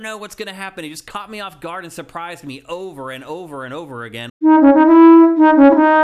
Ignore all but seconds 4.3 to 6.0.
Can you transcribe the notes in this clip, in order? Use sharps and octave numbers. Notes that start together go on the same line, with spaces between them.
D#4
C#4
D#4
E4
D#4
C#4
E4
D#4